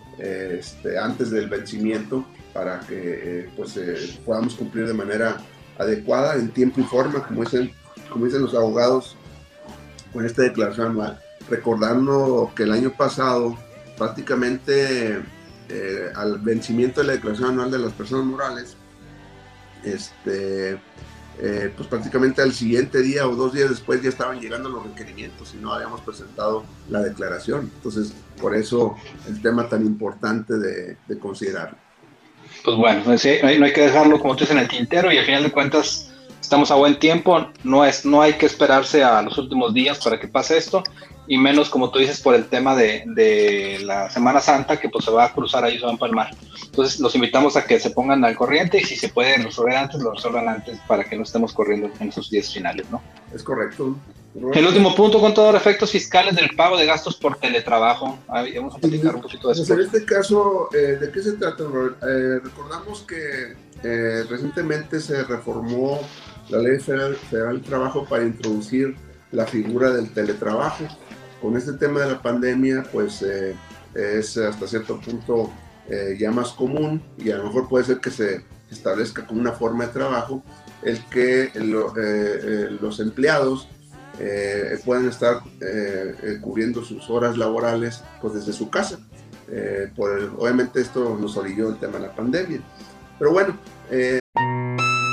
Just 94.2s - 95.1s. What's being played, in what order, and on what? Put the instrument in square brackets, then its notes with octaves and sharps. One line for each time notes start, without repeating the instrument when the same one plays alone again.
[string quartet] B2 [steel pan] A#5
[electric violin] E6